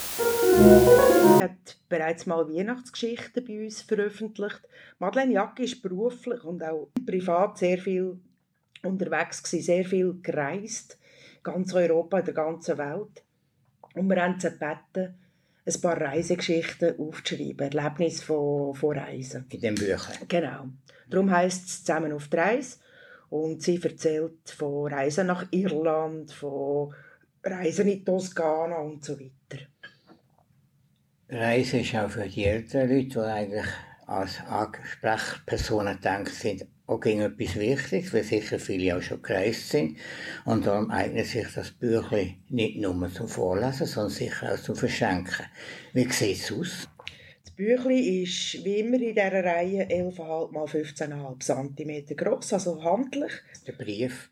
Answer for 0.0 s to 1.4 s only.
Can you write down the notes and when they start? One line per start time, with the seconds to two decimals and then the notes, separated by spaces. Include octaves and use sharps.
0.19 A#4
0.31 A#4
0.42 F#4
0.52 C#2 B2 G#3 F4
0.64 F#4
0.87 B4
0.98 C#5
1.09 F4
1.21 C#3 G#3 D#4 F#4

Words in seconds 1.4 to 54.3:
hat bereits mal Weihnachtsgeschichten bei uns veröffentlicht. Madeleine Jacki ist beruflich und auch privat sehr viel unterwegs gewesen, sehr viel gereist, ganz Europa, in der ganzen Welt. Und wir haben sie gebeten, ein paar Reisegeschichten aufzuschreiben, Erlebnisse von, von Reisen. In dem Büchlein. Genau. Darum heisst es «Zusammen auf die Reise». Und sie erzählt von Reisen nach Irland, von Reisen in Toskana und so weiter. Reisen ist auch für die älteren Leute, die eigentlich als Ansprechpersonen denken, sind auch gegen etwas Wichtiges, weil sicher viele auch schon gereist sind. Und darum eignet sich das Büchlein nicht nur zum Vorlesen, sondern sicher auch zum Verschenken. Wie sieht es aus? Das Büchlein ist wie immer in dieser Reihe 11,5 x 15,5 cm gross, also handlich. Der Brief,